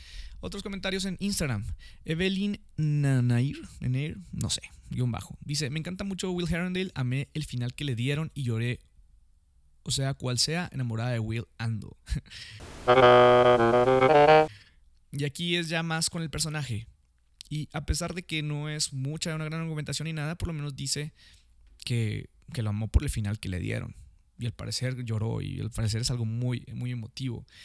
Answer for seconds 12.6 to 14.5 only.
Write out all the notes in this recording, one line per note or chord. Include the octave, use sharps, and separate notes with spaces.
B2
C3
B2
B2
A#2
B2
C3
C3
D#3
D3
D#3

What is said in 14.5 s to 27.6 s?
y aquí es ya más con el personaje. Y a pesar de que no es mucha, una gran argumentación ni nada, por lo menos dice que, que lo amó por el final que le dieron y al parecer lloró y al parecer es algo muy, muy emotivo.